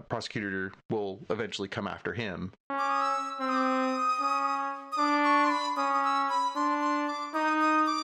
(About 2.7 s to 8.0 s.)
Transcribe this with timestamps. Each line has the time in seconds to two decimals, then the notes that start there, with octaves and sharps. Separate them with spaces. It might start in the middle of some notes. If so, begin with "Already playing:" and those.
Already playing: C#4
2.78 D6
2.90 D#6
3.01 E6
3.40 C4 E6
3.49 D#6
3.56 D6
3.63 D#6
4.20 C#4
4.92 D#6
4.98 D4 D6
5.24 C#6
5.44 C6
5.50 B5
5.77 C#4 D#6
5.93 D#6
6.04 E6
6.30 B5
6.56 D4 C6
6.81 C6
7.08 D6
7.35 D#4 D#6
7.61 D#6
7.87 D6